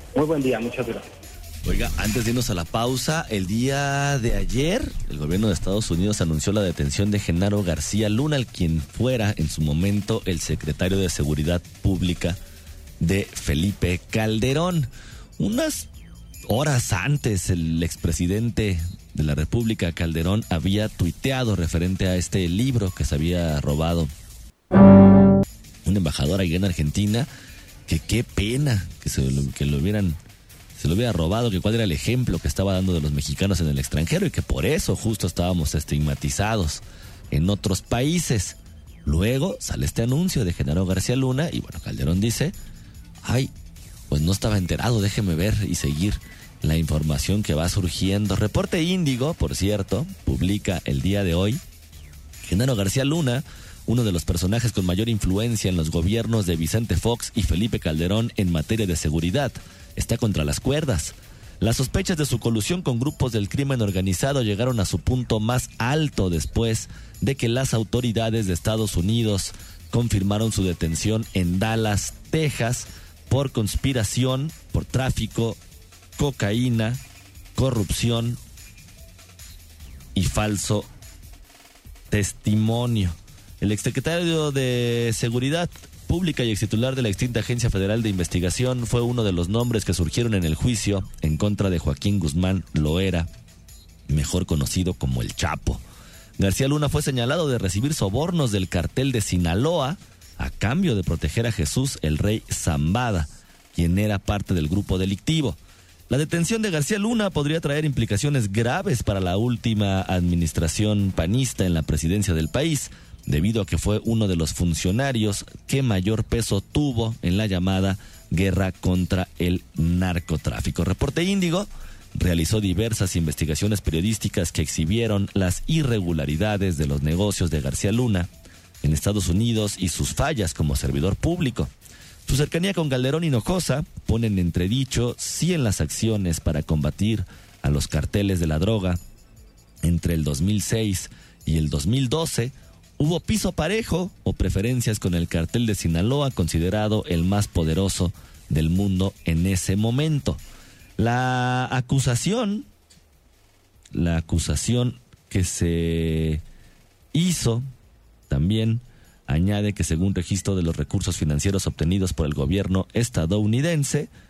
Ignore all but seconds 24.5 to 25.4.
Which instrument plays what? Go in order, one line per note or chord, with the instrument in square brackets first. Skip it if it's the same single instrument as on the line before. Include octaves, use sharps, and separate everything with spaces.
[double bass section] G1 C#3 G3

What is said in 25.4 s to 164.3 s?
un embajador allá en Argentina, que qué pena que, se, lo hubieran se lo hubiera robado, que cuál era el ejemplo que estaba dando de los mexicanos en el extranjero y que por eso justo estábamos estigmatizados en otros países. Luego sale este anuncio de Genaro García Luna y bueno, Calderón dice, ay, pues no estaba enterado, déjeme ver y seguir la información que va surgiendo. Reporte Índigo, por cierto, publica el día de hoy. Genaro García Luna, uno de los personajes con mayor influencia en los gobiernos de Vicente Fox y Felipe Calderón en materia de seguridad, está contra las cuerdas. Las sospechas de su colusión con grupos del crimen organizado llegaron a su punto más alto después de que las autoridades de Estados Unidos confirmaron su detención en Dallas, Texas, por conspiración, por tráfico, cocaína, corrupción y falso testimonio. El exsecretario de Seguridad Pública y extitular de la extinta Agencia Federal de Investigación fue uno de los nombres que surgieron en el juicio en contra de Joaquín Guzmán Loera, mejor conocido como el Chapo. García Luna fue señalado de recibir sobornos del cartel de Sinaloa a cambio de proteger a Jesús el rey Zambada, quien era parte del grupo delictivo. La detención de García Luna podría traer implicaciones graves para la última administración panista en la presidencia del país, debido a que fue uno de los funcionarios que mayor peso tuvo en la llamada guerra contra el narcotráfico. Reporte Índigo realizó diversas investigaciones periodísticas que exhibieron las irregularidades de los negocios de García Luna en Estados Unidos y sus fallas como servidor público. Su cercanía con Calderón Hinojosa pone en entredicho si en las acciones para combatir a los carteles de la droga entre el 2006 y el 2012 hubo piso parejo o preferencias con el cartel de Sinaloa, considerado el más poderoso del mundo en ese momento. La acusación, la acusación que se hizo también añade que según registro de los recursos financieros obtenidos por el gobierno estadounidense,